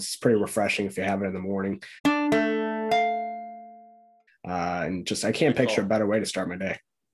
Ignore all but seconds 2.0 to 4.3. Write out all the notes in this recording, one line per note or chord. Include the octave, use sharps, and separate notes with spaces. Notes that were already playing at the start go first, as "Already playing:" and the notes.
D4
A3
F5